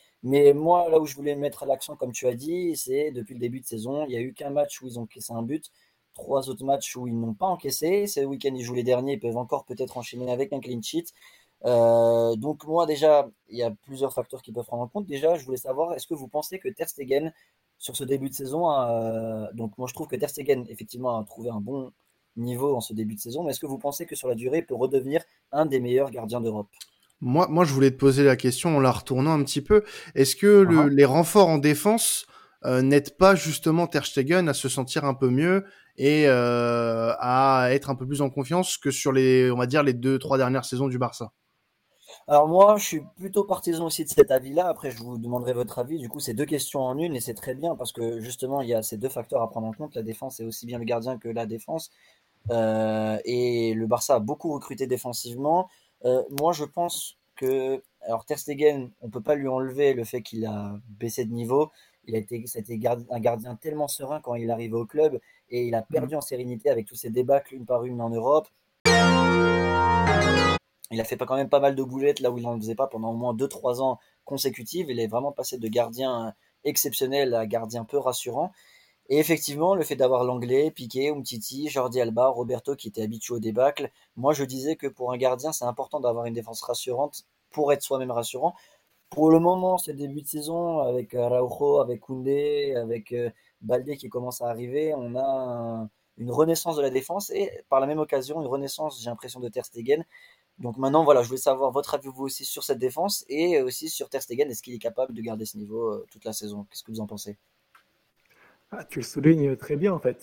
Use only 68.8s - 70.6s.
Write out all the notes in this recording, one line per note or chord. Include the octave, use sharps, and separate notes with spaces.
F2 F3 A#4
F2 D#3 F#3 G#4
G#4
B4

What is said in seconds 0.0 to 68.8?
Mais moi, là où je voulais mettre l'accent, comme tu as dit, c'est depuis le début de saison, il n'y a eu qu'un match où ils ont encaissé un but, trois autres matchs où ils n'ont pas encaissé. Le week-end, ils jouent les derniers, ils peuvent encore peut-être enchaîner avec un clean sheet. Euh, donc moi déjà, il y a plusieurs facteurs qui peuvent prendre en compte. Déjà, je voulais savoir, est-ce que vous pensez que Ter Stegen, sur ce début de saison, euh, donc moi je trouve que Ter Stegen effectivement a trouvé un bon niveau en ce début de saison, mais est-ce que vous pensez que sur la durée, il peut redevenir un des meilleurs gardiens d'Europe? Moi, moi, je voulais te poser la question en la retournant un petit peu. Est-ce que le, uh-huh. les renforts en défense euh, n'aident pas justement Ter Stegen à se sentir un peu mieux et euh, à être un peu plus en confiance que sur les, on va dire, les deux, trois dernières saisons du Barça? Alors moi, je suis plutôt partisan aussi de cet avis-là. Après, je vous demanderai votre avis. Du coup, c'est deux questions en une et c'est très bien parce que justement, il y a ces deux facteurs à prendre en compte. La défense est aussi bien le gardien que la défense. Euh, et le Barça a beaucoup recruté défensivement. Euh, moi, je pense que alors Ter Stegen, on peut pas lui enlever le fait qu'il a baissé de niveau. Il a été, c'était un gardien tellement serein quand il arrivait au club et il a perdu mmh. en sérénité avec tous ces débâcles une par une en Europe.